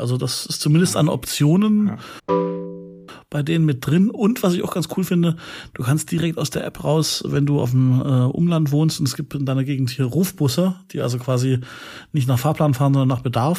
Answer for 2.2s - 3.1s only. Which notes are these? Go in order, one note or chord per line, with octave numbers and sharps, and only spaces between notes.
F3 D4 G4 B4 B5 D6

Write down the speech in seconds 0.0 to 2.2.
Also das ist zumindest an Optionen Ja.